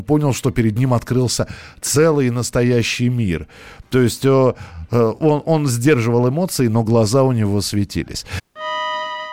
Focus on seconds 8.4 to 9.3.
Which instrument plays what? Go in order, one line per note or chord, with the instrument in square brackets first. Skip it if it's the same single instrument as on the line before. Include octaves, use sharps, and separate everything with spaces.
[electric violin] D#5 B5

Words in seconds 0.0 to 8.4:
понял, что перед ним открылся целый настоящий мир. То есть э, э, он, он сдерживал эмоции, но глаза у него светились.